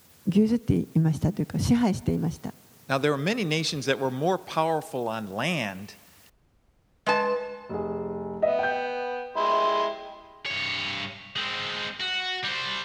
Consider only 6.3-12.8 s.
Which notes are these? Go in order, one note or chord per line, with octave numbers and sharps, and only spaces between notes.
G#3 B4 A5
F1 G#4
B3 D#5 E5
G5 G6
G#3 E4 C6
G2 C#5
G#3 C4
F#4
G3 C5